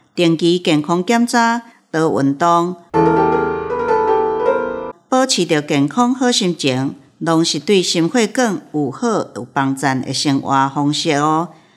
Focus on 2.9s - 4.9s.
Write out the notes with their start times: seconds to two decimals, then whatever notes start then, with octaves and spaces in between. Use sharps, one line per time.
2.94 E2 C#3 E3 G#3 A4
3.06 A#4
3.16 G4 A4
3.32 G#4 A#4
3.70 B4
3.79 A#4
3.88 A4 B4
4.07 G4 A4
4.39 B4
4.46 A#4 C5